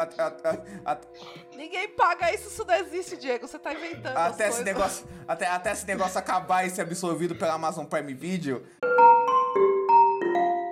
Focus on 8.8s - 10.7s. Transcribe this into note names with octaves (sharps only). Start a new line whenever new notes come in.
B4
A#5
C6
G4
A#5
F4
F5